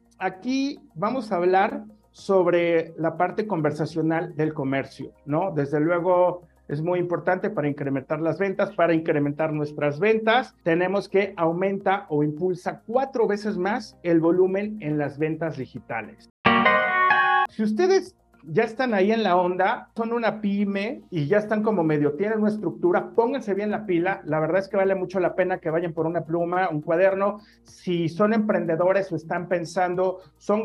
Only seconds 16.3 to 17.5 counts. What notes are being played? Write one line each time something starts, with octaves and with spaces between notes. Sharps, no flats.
G3 A#3 F#4 G4
C5 D#5 F#5 C6
F#4
F#4 G5 G#5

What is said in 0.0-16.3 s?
aquí vamos a hablar sobre la parte conversacional del comercio, ¿no? Desde luego es muy importante para incrementar las ventas, para incrementar nuestras ventas, tenemos que aumenta o impulsa cuatro veces más el volumen en las ventas digitales.